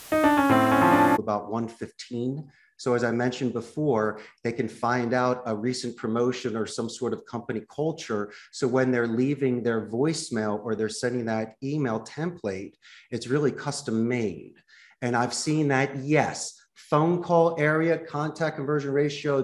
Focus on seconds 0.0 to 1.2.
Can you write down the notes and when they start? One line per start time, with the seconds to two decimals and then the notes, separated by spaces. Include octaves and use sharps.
0.12 D#4
0.24 D4
0.37 C#4
0.49 A2 C4
0.71 C#4
0.82 F3
0.92 D4